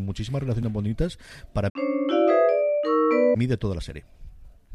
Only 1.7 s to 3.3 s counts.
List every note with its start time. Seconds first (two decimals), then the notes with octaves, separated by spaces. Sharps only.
1.75 C#4 D4 C5 C#5
2.09 E4 F#4 D5 F5
2.27 G#4 B4 C5 E5 D#6
2.49 D5
2.83 D#4 A#4 C#6 E6
3.11 B3 B4 D5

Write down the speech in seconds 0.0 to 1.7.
muchísimas relaciones bonitas para